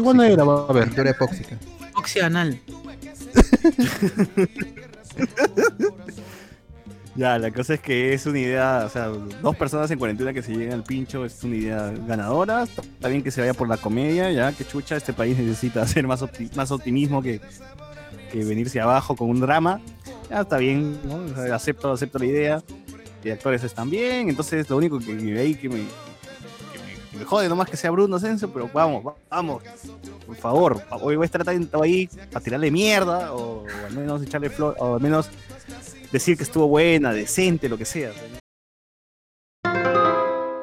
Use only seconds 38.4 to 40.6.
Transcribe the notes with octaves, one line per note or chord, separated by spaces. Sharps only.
F4
C5
C4
G#4
E4